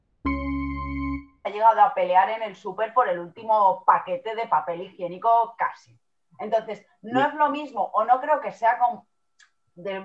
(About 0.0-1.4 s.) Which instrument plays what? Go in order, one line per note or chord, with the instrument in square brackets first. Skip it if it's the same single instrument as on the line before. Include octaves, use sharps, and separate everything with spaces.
[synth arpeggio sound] C#2 C#4 C6 C#7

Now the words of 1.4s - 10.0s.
ha llegado a pelear en el súper por el último paquete de papel higiénico casi. Entonces, no Bien. es lo mismo, o no creo que sea con, de-